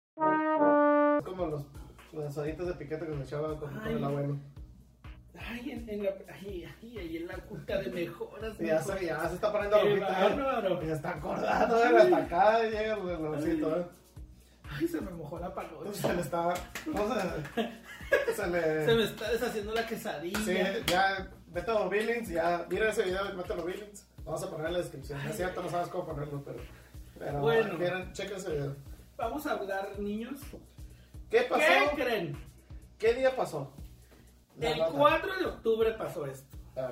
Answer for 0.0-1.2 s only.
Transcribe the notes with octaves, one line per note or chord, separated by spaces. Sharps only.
D2 D3 F#3 D#4
G2 D#3 G3 A#3 D4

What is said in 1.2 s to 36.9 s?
como los, los asaditos de piquete que se echaba con, con el abuelo. Ay, en, en la, ay, ay, en la cuca de mejoras. Y ya, se, ya se está poniendo rojita. ¿eh? bárbaro. Y se está acordando, ¿eh? hasta acá llega el olorcito. ¿eh? Ay, se me mojó la panocha. Se le está. ¿Cómo se, se le. Se me está deshaciendo la quesadilla. Sí, ya, mételo Billings, ya, mira ese video y mételo Billings. Vamos a poner en la descripción. Es cierto, no sabes cómo ponerlo, pero. Pero Bueno. miren, chequen ese video. Vamos a hablar, niños. ¿Qué pasó? ¿Qué creen? ¿Qué día pasó? El nota. 4 de octubre pasó esto. A